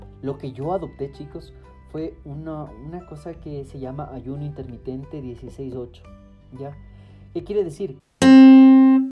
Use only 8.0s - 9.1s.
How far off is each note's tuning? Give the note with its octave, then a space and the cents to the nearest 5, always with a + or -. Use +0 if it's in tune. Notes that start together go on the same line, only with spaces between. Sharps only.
C4 +20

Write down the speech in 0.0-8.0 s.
lo que yo adopté, chicos, fue una, una cosa que se llama ayuno intermitente 16-8. ¿Ya? ¿Qué quiere decir?